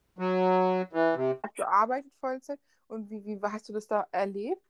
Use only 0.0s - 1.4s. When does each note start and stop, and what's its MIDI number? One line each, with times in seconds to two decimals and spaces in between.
0.19 0.82 54
0.93 1.15 52
1.15 1.31 48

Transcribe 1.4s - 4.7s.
auch gearbeitet Vollzeit. Und wie, wie hast du das da erlebt?